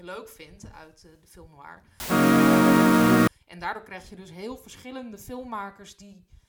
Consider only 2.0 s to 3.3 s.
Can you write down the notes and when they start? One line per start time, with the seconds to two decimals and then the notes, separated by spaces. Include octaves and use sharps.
2.10 C#3 F#3 A#3 D#4
2.92 B2